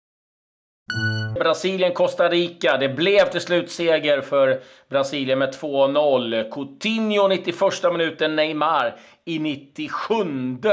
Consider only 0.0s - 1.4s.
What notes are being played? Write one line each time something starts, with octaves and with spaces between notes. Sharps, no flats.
A2 F#6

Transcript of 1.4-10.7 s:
Brasilien-Costa Rica. Det blev till slut seger för Brasilien med 2-0. Coutinho 91 minuten, Neymar i 97.